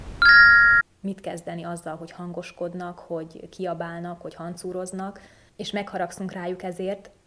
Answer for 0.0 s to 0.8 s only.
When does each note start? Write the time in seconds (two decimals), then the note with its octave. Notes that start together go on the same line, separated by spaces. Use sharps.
0.22 F6
0.25 G#6
0.29 A#6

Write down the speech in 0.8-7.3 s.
mit kezdeni azzal, hogy hangoskodnak, hogy kiabálnak, hogy hancúroznak, és megharagszunk rájuk ezért,